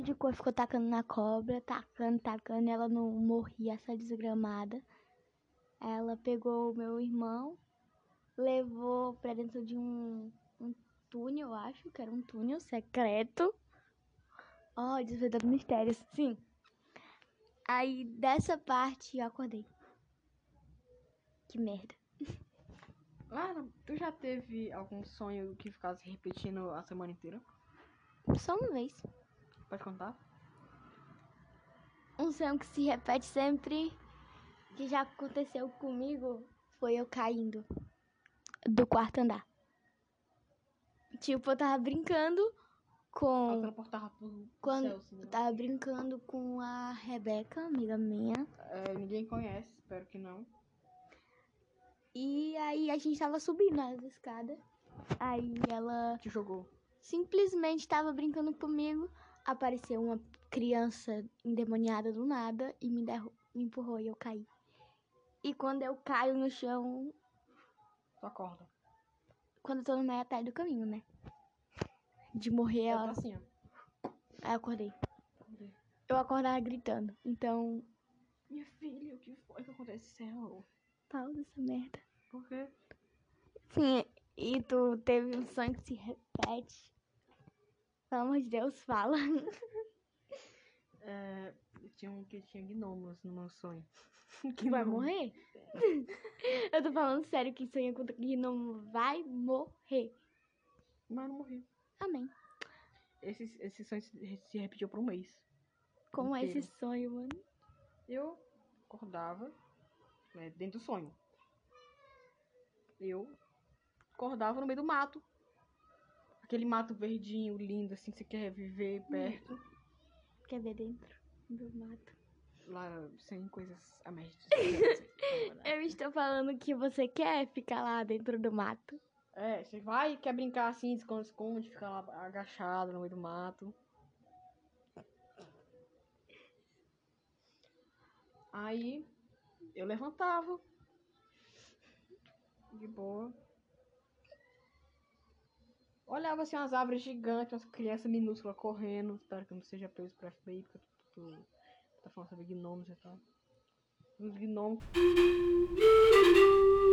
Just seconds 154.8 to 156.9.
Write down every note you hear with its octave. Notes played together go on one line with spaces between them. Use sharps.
F4
F4
G4
A4
G4
F4
G4